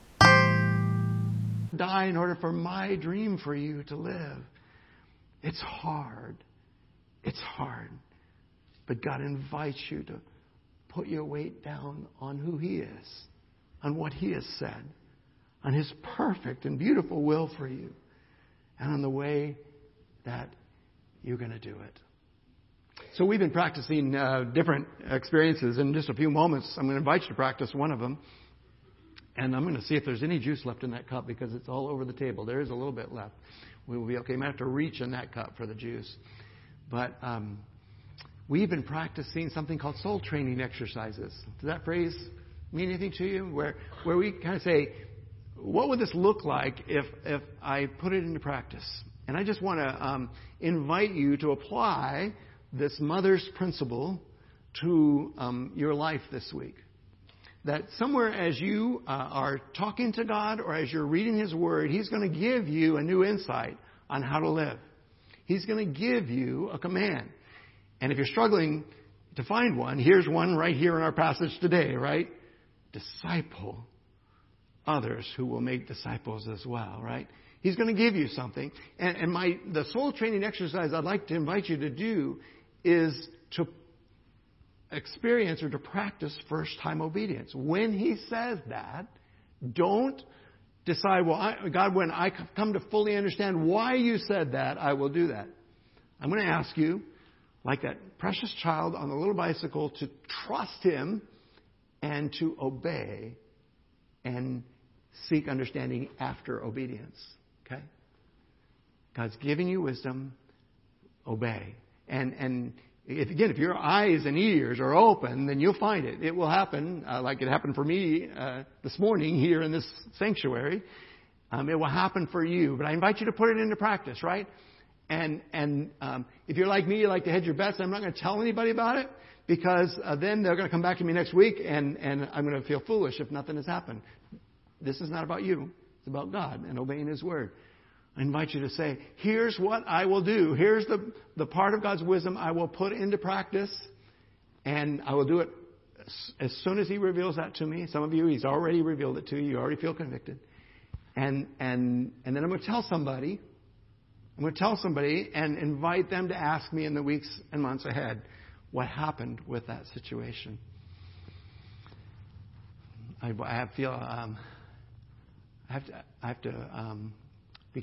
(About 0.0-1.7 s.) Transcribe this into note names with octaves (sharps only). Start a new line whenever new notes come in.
A2 E3 G3 G4 C5